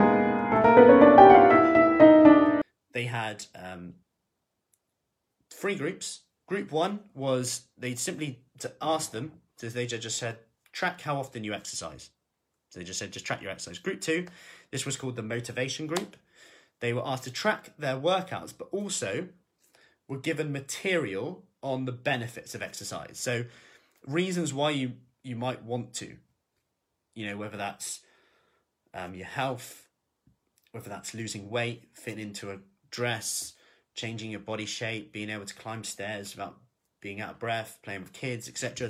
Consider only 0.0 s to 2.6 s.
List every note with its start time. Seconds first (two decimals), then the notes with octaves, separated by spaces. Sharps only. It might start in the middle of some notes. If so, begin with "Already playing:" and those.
Already playing: G#3 A#3 B3 G#4 A#4
0.52 A3 A4
0.64 A#3 A#4
0.77 B3 B4
0.89 C#4 C#5
1.01 D4 D5
1.18 G4 G5
1.30 F#5
1.34 F4 F5
1.50 E4 E5
1.75 E4 E5
2.00 D#4 D#5
2.25 D4 D5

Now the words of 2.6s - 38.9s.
they had um, three groups. Group one was they simply to ask them so they just said track how often you exercise. So they just said just track your exercise. Group two this was called the motivation group they were asked to track their workouts, but also were given material on the benefits of exercise. So, reasons why you, you might want to, you know, whether that's um, your health, whether that's losing weight, fitting into a dress, changing your body shape, being able to climb stairs without being out of breath, playing with kids, etc.